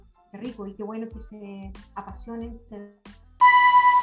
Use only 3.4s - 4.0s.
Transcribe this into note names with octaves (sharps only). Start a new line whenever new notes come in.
B5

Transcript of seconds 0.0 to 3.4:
rico y qué bueno que se apasionen, se